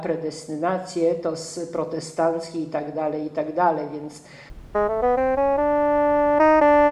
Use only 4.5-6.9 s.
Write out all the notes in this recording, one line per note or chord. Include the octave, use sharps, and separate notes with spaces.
G#3
A3
B3
C4
C#4
D4
D#4
D4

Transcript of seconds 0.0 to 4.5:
predestynacji, etos protestancki i tak dalej, i tak dalej, więc